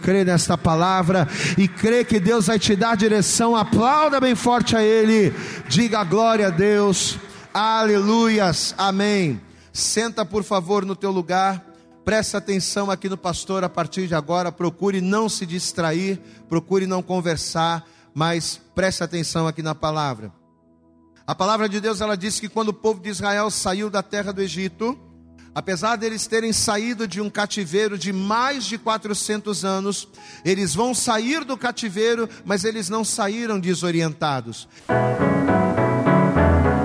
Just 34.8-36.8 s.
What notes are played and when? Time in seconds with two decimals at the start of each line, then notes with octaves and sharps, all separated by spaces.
34.89 B2 G#3 B3 E4
35.18 F#2 D3 G#3 C#4
35.48 G#2 F#3 B3 E4
35.77 B2 A3 C#4 E4
36.06 D3 F#3 C#4 E4
36.35 E2 C#3 E3 G#3 D4
36.64 C#3 G#3 B3